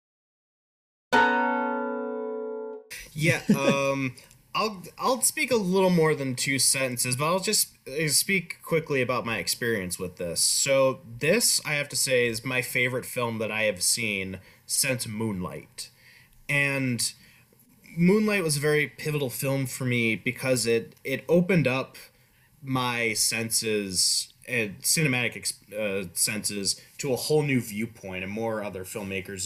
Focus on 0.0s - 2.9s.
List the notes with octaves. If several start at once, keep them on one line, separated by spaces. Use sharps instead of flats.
B3 C#4 A4 A#5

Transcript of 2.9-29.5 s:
Yeah, um, I'll I'll speak a little more than two sentences, but I'll just uh, speak quickly about my experience with this. So this, I have to say, is my favorite film that I have seen since Moonlight, and Moonlight was a very pivotal film for me because it it opened up my senses and cinematic uh, senses to a whole new viewpoint and more other filmmakers